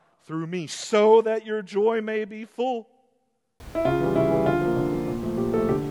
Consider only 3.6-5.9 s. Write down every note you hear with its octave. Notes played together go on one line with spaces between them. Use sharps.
E4
C#3 F4
E3 G3
C#3 E4
E3 G3
D3 F4
F3 A#3
D3
F3 A#3
A#2
F3 A3
A#2 G4
F3 A3 A4
D3 G4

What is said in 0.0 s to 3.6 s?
through me, so that your joy may be full.